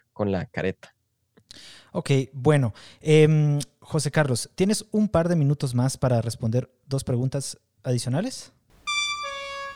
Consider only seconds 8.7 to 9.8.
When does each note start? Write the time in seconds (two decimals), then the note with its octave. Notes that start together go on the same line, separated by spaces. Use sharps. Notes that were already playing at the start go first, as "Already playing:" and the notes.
8.87 D6
9.24 C#5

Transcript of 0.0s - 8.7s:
con la careta. Ok, bueno. Em, José Carlos, ¿tienes un par de minutos más para responder dos preguntas adicionales?